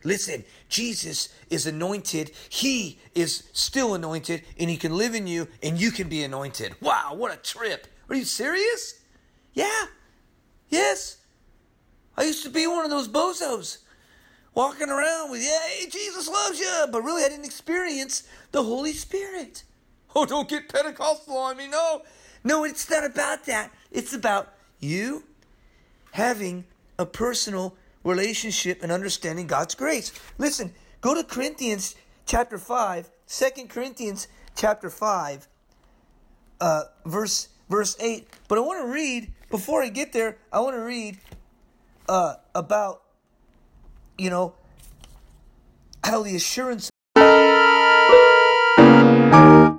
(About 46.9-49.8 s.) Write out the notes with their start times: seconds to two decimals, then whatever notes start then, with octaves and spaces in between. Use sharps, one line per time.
47.16 C#4 A4 A#4 D#5 A#5 B5 F6
48.09 G#4 B4
48.77 C#3 A#3 B3 C#4 E4 D5
49.31 D#2 D#4 A#4 G#5 D6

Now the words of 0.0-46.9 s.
Listen, Jesus is anointed. He is still anointed, and He can live in you, and you can be anointed. Wow, what a trip! Are you serious? Yeah. Yes. I used to be one of those bozos walking around with, "Yay, Jesus loves you," but really I didn't experience the Holy Spirit. Oh, don't get Pentecostal on me. No. No, it's not about that. It's about you having a personal relationship and understanding God's grace. Listen, go to Corinthians chapter 5, 2 Corinthians chapter 5, uh, verse verse 8. But I want to read, before I get there, I want to read uh, about, you know, how the assurance